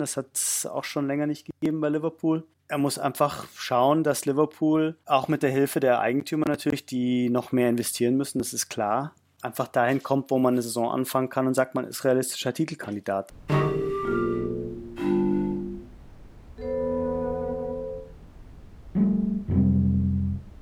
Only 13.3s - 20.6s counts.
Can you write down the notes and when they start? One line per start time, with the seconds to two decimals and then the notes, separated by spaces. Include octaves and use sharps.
13.50 E1 D3 D#3 F#3 G4 G#4 C#6 D#6
14.03 B1 A#3 F4 F6
14.98 G1 G3 B3 D4 F4
16.58 E2 B3 A4 C5
18.95 F3 G3 A3
19.48 F2 C3 F#3 G3